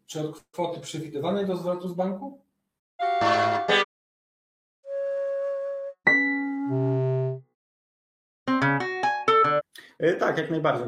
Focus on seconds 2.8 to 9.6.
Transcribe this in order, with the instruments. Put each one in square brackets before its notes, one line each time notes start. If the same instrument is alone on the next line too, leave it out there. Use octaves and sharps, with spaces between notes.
[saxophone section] F#4 G4 F5
[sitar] G#2
G3 G#3 B3
[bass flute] C#5
[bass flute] C#4 [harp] B6
[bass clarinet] C3
[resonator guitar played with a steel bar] C4
C#3
F#4
G#5
A4
D3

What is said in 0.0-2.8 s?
Czy od kwoty przewidywanej do zwrotu z banku?